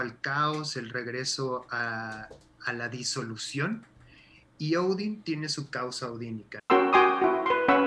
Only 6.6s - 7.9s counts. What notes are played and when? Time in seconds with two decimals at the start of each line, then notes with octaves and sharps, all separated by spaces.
6.70 C#4 F#4 A#4 G5 C6 E6
6.93 F#4 G5 G#5 C6 D6 D#6
7.22 E4 F#4
7.46 B4 C6
7.68 C#4 B4 F#5 B5 C#6 E6